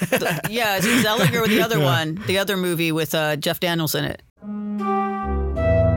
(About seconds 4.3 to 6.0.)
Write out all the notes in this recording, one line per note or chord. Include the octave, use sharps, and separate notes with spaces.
G#3
G4
C#2
G#1 E2 E5